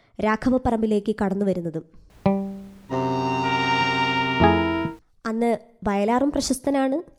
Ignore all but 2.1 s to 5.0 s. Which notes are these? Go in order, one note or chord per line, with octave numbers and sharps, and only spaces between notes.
G3
F#2 C3 C4 A#5
A#4
F2 A3 E4 G#4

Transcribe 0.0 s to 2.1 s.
രാഘവപ്പറമ്പിലേക്ക് കടന്നു വരുന്നതും